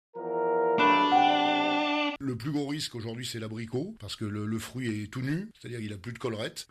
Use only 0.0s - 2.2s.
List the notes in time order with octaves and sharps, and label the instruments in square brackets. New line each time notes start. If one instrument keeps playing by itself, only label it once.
[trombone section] E2 F3 A#4
[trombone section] G2 F#3 A3 [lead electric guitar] D4 [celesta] B5 F#6 E7
[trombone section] B1 C3 [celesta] F#5 G5